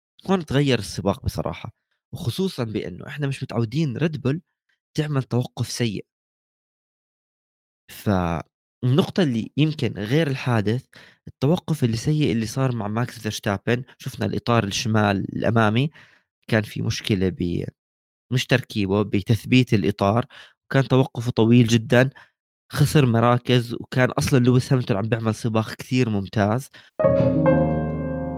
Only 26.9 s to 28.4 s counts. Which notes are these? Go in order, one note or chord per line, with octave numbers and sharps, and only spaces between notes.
D#5
F1 C#5
F1 C#5
D#3
C5
D#2